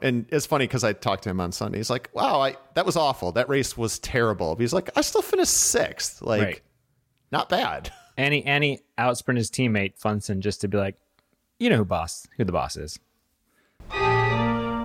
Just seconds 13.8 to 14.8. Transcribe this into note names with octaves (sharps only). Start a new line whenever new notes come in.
A#1 G4 G#4 A5 D#6 B6
A#3 D5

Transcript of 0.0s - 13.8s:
And it's funny because I talked to him on Sunday. He's like, "Wow, I that was awful. That race was terrible." But he's like, "I still finished sixth. Like, Right. not bad." And he and he outsprint his teammate Funston just to be like, you know who boss who the boss is.